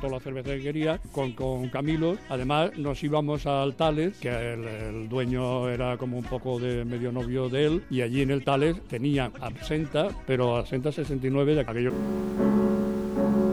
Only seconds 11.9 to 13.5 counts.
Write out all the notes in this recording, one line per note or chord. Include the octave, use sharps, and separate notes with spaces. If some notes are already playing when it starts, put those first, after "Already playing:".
Already playing: C#2 B2 F#3 A3 C#4
C#2 B2 F#3 A3 C#4
C#2 B2 F#3 A3 C#4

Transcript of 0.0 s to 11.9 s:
toda la cerveza que quería con, con Camilo. Además nos íbamos al Tales, que el, el dueño era como un poco de medio novio de él, y allí en el Tales tenía absenta, pero absenta 69, de aquello